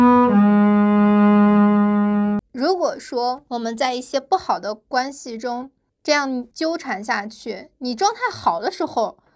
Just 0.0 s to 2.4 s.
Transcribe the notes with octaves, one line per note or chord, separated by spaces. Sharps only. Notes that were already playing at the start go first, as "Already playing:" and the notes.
Already playing: B3
G#3